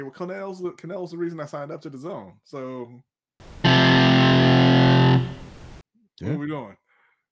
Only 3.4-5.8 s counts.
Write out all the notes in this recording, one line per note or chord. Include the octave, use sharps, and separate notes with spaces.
C3 F3